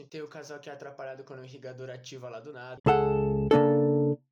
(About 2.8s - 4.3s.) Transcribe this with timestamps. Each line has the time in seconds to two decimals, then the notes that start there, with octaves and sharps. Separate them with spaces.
2.86 C#2 G#4 A4 F#5
3.51 C#3 A#3 D4 A4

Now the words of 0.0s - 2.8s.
Tem o casal que é atrapalhado quando o irrigador ativa lá do nada.